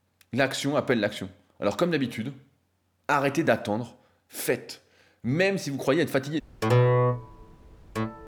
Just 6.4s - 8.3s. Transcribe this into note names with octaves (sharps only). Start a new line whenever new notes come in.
A2
B2
A2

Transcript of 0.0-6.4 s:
l'action appelle l'action. Alors comme d'habitude, arrêtez d'attendre, faites. Même si vous croyez être fatigué.